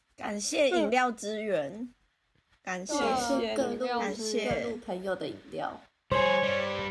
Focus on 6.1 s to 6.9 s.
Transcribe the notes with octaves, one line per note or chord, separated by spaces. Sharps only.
G3 G#4 C5 C#5
G3 D4